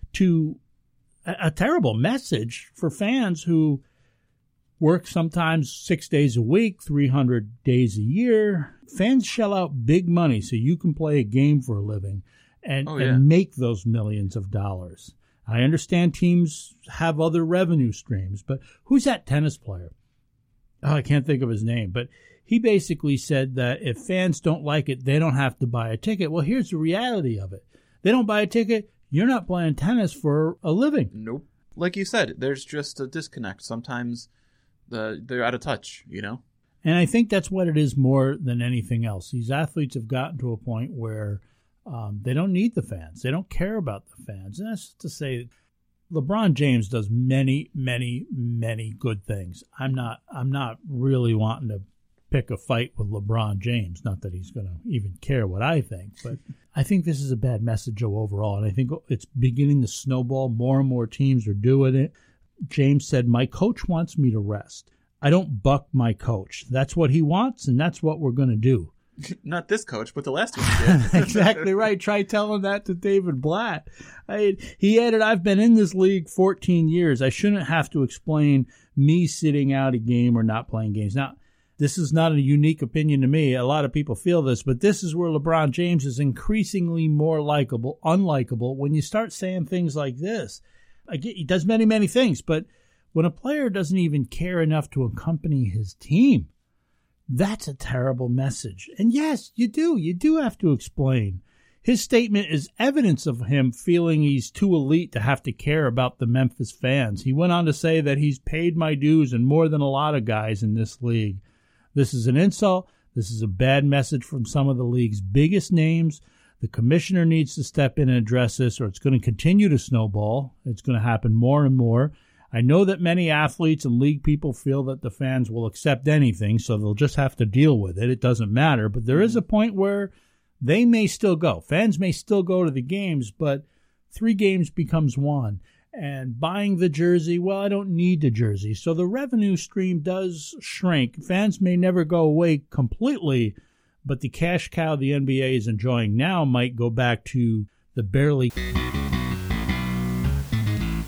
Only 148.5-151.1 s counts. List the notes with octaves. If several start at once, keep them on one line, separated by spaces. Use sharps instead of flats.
B1 B2
B1 B2
C#2 C#3
B1 B2
F#2
A1 A2
B1 B2
C#2 C#3
A2 A3
G#2 G#3
A1 A2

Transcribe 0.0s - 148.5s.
to a, a terrible message for fans who work sometimes six days a week, 300 days a year. Fans shell out big money so you can play a game for a living and, Oh, yeah. and make those millions of dollars. I understand teams have other revenue streams, but who's that tennis player? Oh, I can't think of his name, but he basically said that if fans don't like it, they don't have to buy a ticket. Well, here's the reality of it. They don't buy a ticket, you're not playing tennis for a living. Nope. Like you said, there's just a disconnect. Sometimes the they're out of touch, you know? And I think that's what it is more than anything else. These athletes have gotten to a point where um, they don't need the fans. They don't care about the fans. And that's to say, LeBron James does many, many, many good things. I'm not. I'm not really wanting to pick a fight with LeBron James. Not that he's going to even care what I think, but I think this is a bad message overall. And I think it's beginning to snowball. More and more teams are doing it. James said, "My coach wants me to rest. I don't buck my coach. That's what he wants, and that's what we're going to do." Not this coach, but the last one exactly right. Try telling that to David Blatt. I, he added, I've been in this league 14 years. I shouldn't have to explain me sitting out a game or not playing games. Now, this is not a unique opinion to me. A lot of people feel this, but this is where LeBron James is increasingly more likable, unlikable when you start saying things like this. He does many, many things, but when a player doesn't even care enough to accompany his team, that's a terrible message. And yes, you do. You do have to explain. His statement is evidence of him feeling he's too elite to have to care about the Memphis fans. He went on to say that he's paid my dues and more than a lot of guys in this league. This is an insult. This is a bad message from some of the league's biggest names. The commissioner needs to step in and address this, or it's going to continue to snowball. It's going to happen more and more. I know that many athletes and league people feel that the fans will accept anything, so they'll just have to deal with it. It doesn't matter. But there is a point where they may still go. Fans may still go to the games, but three games becomes one. And buying the jersey, well, I don't need the jersey. So the revenue stream does shrink. Fans may never go away completely, but the cash cow the NBA is enjoying now might go back to the barely